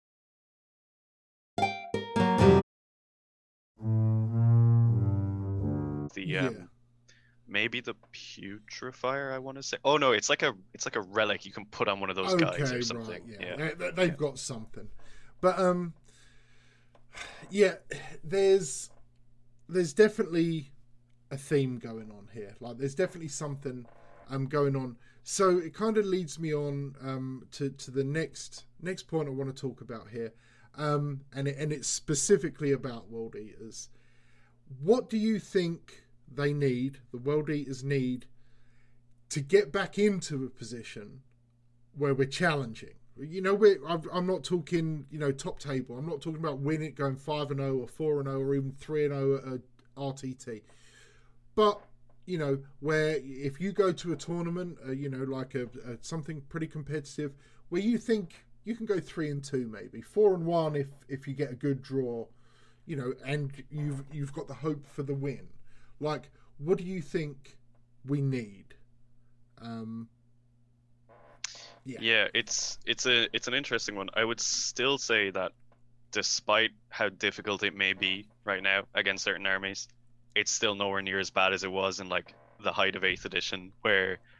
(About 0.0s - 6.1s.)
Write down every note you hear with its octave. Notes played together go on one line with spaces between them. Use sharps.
F5 G5
A#4
F#3 A#3
F2 C3 D#3 F#3 G3
A2
A#2
G2
D2